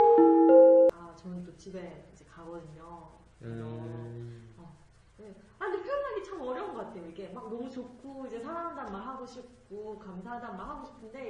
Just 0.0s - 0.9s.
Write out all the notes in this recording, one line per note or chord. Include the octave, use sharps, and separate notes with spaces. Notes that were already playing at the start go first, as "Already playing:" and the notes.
Already playing: G#4 A#4 G#5
E4
C5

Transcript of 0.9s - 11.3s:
아 저는 또 집에 이제 가거든요. 그래서 음, 어, 네. 아, 근데 표현하기 참 어려운 것 같아요. 이게 막 너무 좋고, 이제 사랑한다는 말 하고 싶고, 감사하다는 말 하고 싶은데,